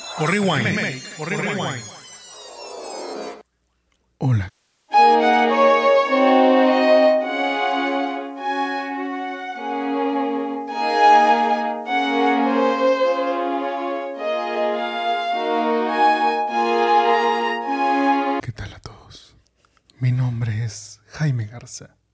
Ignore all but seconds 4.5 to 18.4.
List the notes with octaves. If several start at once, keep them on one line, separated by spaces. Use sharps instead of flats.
A#3 D#4 G#4 G#5
F#5
C#5
C4 D#4 F#4
D#5
C#4 F4 G#4 F#5
C#4 F#4 G#5
F#5
A#3 C#4 G#4
A#3 D#4 G#4 G#5
A#3 C#4 G#4 F#5
C5
C#4 F4 G#4
C#5
A#3 F4 G#4 D#5
F5
A#3 D#4 F#4
G#5
A#3 F4 G#4 G#5
A#5
C#4 F4 G#4 G#5